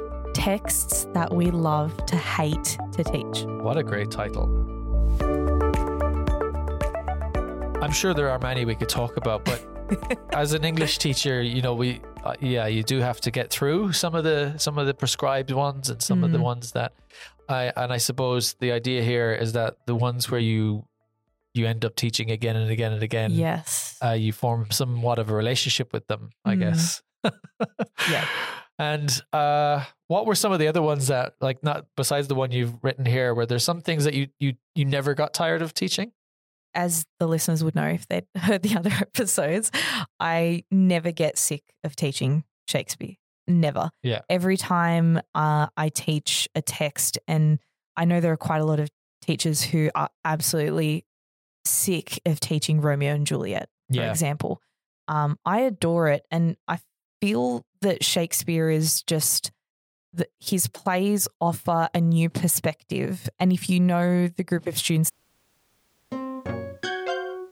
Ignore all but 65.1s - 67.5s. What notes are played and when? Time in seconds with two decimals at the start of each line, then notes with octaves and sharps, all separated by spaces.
66.12 C4
66.46 F#2 A#2 C#5
66.83 F#4 F#5 G6 G#6
67.06 C5 F5 G6